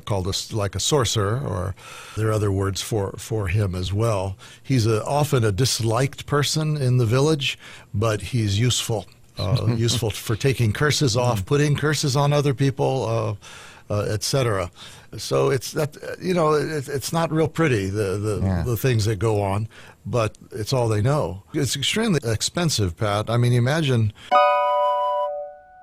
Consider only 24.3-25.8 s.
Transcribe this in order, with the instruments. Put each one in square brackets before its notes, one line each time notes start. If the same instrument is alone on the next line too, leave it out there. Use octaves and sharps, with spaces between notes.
[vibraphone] D5 [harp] F#5 D#6 [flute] B5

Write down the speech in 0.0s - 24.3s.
called a, like a sorcerer, or there are other words for, for him as well. He's a, often a disliked person in the village, but he's useful. Uh, useful for taking curses off, putting curses on other people. Uh, uh, etc. So it's that you know it, it's not real pretty the the, yeah. the things that go on, but it's all they know. It's extremely expensive, Pat. I mean, imagine